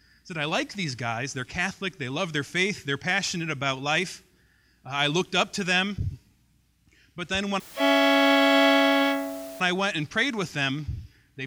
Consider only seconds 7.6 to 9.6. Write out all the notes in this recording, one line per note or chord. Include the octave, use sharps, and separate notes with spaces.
C#4 E5